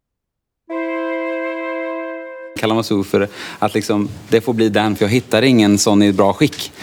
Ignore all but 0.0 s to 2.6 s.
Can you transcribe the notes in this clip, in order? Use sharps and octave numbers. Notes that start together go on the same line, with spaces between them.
E4 C5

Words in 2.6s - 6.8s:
Kalamazoo för att liksom, det får bli den. För jag hittar ingen sån i bra skick.